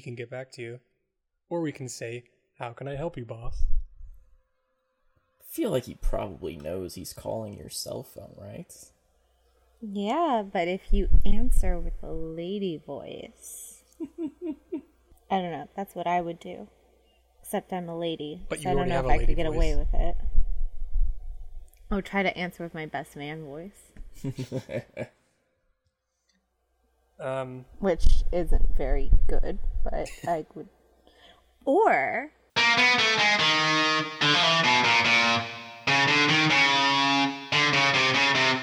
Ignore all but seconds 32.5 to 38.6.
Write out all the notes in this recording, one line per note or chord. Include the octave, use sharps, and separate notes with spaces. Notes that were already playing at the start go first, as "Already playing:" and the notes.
A#3
B3
A3
G#3
D#3
D3
F3
E3
B2
A#2
A#2
C#3
D3
D#3
C#3
D3
C#3
C3
C#3
C3